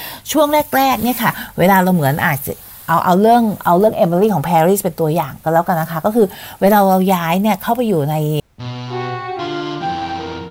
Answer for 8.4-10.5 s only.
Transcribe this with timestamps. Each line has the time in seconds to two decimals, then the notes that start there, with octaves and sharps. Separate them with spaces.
8.59 B2
8.90 F#4 G4
9.39 D3 F4 C6
9.81 F2 E3 G5
10.18 A#4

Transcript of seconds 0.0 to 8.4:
ช่วงแรกๆเนี่ยค่ะ เวลาเราเหมือนอาจจะเอาเอาเรื่องเอาเรื่องเอมิลี่ของปารีสเป็นตัวอย่างก็แล้วกันนะคะ ก็คือเวลาเราย้ายเนี่ยเข้าไปอยู่ใน